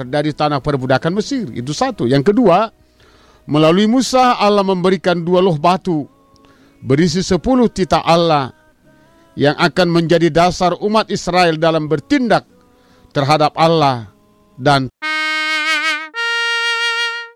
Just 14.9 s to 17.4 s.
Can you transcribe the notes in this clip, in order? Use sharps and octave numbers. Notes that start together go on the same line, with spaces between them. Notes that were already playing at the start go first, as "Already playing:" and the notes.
D#4
A#4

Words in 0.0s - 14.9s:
dari tanah perbudakan Mesir. Itu satu. Yang kedua, melalui Musa Allah memberikan dua loh batu berisi sepuluh titah Allah yang akan menjadi dasar umat Israel dalam bertindak terhadap Allah dan